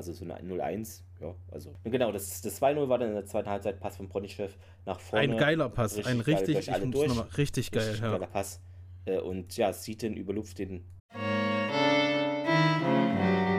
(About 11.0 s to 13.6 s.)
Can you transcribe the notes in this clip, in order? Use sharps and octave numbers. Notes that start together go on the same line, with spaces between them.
G#2 A#3 C#5
C#3 D4 A4
D#3 E4
C#3 F3 A3
G2 F#3 G4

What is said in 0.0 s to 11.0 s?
Also so eine 0-1, ja, also. Genau, das, das 2-0 war dann in der zweiten Halbzeit Pass von Bronichev nach vorne. Ein geiler Pass, richtig ein richtig, geil, alle durch, richtig geil, richtig ja. geiler Pass. Äh, und ja, Seaton überlupft den